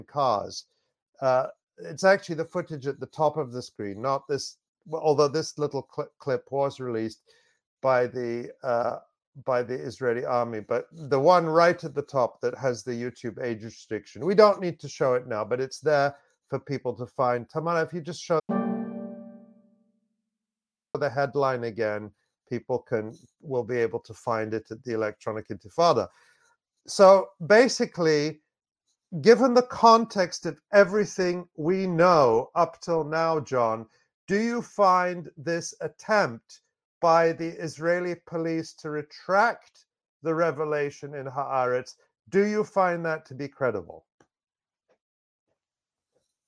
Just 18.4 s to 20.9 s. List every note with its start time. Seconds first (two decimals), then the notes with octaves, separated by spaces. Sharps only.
18.49 G3 A3 A#3 D5 G5